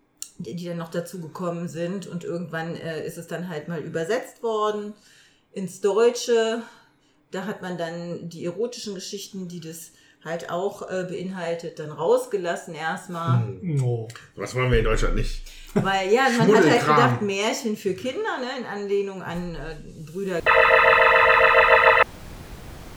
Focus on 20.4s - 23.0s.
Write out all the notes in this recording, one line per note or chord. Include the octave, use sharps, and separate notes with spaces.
A#4 C5 D#5 E5 A5 B5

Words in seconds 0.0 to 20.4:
die, die dann noch dazu gekommen sind. Und irgendwann äh, ist es dann halt mal übersetzt worden ins Deutsche. Da hat man dann die erotischen Geschichten, die das halt auch äh, beinhaltet, dann rausgelassen erstmal. Oh. Was wollen wir in Deutschland nicht? Weil ja, man hat halt gedacht, Märchen für Kinder, ne, in Anlehnung an äh, Brüder